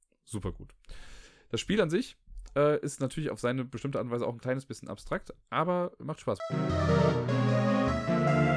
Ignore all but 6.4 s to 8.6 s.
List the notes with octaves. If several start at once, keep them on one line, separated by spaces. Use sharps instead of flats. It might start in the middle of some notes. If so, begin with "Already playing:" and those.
Already playing: E5
C3 D#3 F#3
F2 D#5
D5
C3 D#3 F#3 A#4
A4
B2 A#4
G#3 C4 C#5
B2 D#5
G#3 C4
D#2 E5
D3 F3 A#3
D#2 F5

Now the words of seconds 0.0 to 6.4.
Super gut. Das Spiel an sich äh, ist natürlich auf seine bestimmte Art und Weise auch ein kleines bisschen abstrakt, aber macht Spaß.